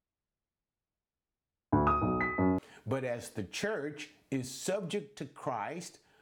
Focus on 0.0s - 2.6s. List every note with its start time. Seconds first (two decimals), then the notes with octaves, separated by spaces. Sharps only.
1.72 D2
1.87 D#6
2.02 B1
2.21 B6
2.38 F#2